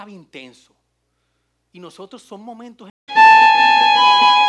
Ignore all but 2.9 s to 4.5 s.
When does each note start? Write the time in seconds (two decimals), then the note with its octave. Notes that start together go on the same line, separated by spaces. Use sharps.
3.15 G#5 A5
3.56 A5
3.96 B5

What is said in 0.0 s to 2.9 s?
bien intenso. Y nosotros son momentos